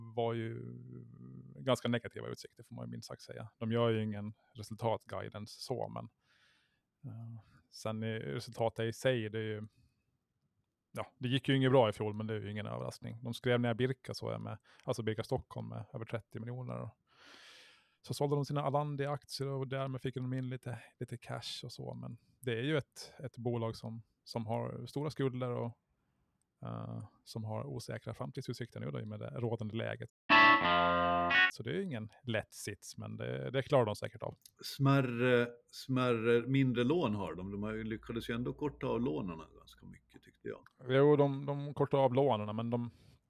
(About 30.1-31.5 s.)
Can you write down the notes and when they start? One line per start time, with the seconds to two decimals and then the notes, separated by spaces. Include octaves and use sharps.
30.30 D4 E4 C#5 E5 A5 B5
30.61 F2 F3
31.31 C#4 F#4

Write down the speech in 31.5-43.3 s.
Så det är ingen lätt sits, men det, det klarar de säkert av. Smärre, smärre, mindre lån har de. De har ju lyckades ju ändå korta av lånen ganska mycket tyckte jag. Jo, de, de kortade av lånen, men de,